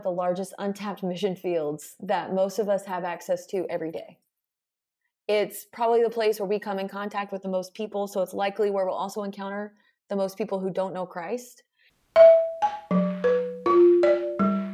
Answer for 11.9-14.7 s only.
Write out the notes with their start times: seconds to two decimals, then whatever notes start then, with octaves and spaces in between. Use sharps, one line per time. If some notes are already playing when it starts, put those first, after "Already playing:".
12.16 E5
12.62 G#5
12.91 F#3
13.24 B4
13.66 F4
14.03 D5
14.39 G3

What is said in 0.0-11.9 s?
the largest untapped mission fields that most of us have access to every day. It's probably the place where we come in contact with the most people. So it's likely where we'll also encounter the most people who don't know Christ.